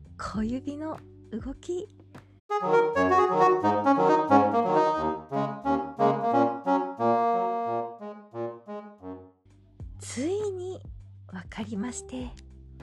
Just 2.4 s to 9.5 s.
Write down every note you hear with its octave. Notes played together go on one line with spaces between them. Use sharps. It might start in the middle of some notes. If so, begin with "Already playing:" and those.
G#4
D#3 F#3
A#4
F#2 C#5
F#4
G#4
D#3 F#3
F#4
G#2 D#4
C#4
D#3 F#3
D#4
G#2 C#4
A#3
D#3 F#3
D#4
D#2
C#3 G#3
D#2 C#4
C#3 G#3 A#3
A#3
A#2 C#4
F#3 C#4
A#2 A#3
F#3
A#2
G#3
A#2
G#3
F#2